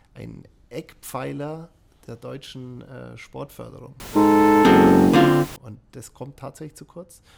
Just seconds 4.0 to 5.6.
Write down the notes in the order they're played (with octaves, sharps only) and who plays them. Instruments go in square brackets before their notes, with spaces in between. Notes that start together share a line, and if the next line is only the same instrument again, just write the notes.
[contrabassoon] G#2 [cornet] A4
[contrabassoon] F#1 [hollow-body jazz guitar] F#2 G#3 C4
[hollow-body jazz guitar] D3 C4 F4